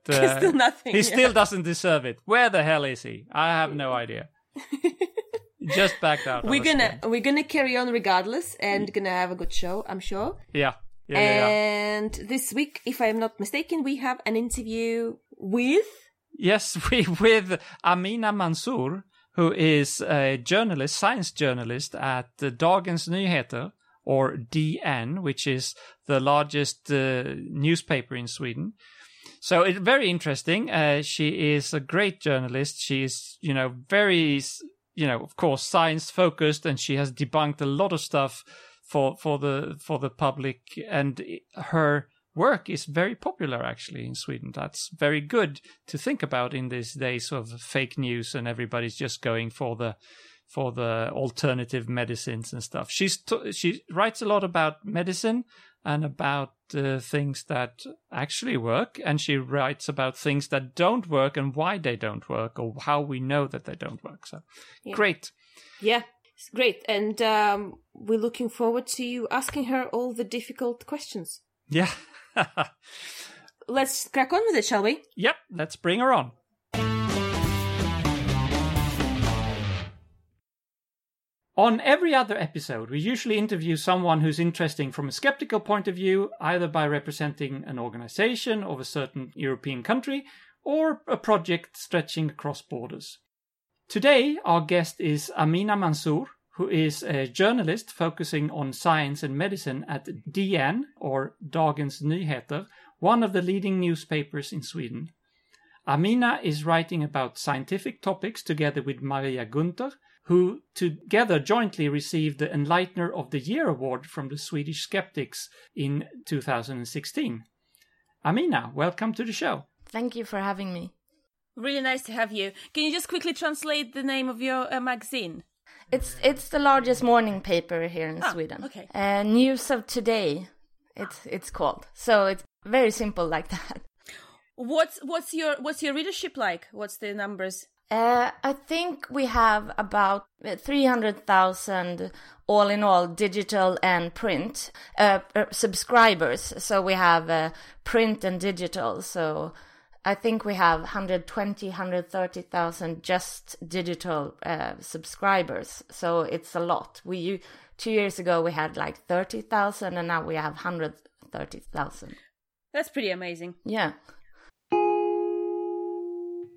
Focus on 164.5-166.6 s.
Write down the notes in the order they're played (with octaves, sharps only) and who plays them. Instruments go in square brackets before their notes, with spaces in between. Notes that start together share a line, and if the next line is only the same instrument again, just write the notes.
[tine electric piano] F4 [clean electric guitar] G#4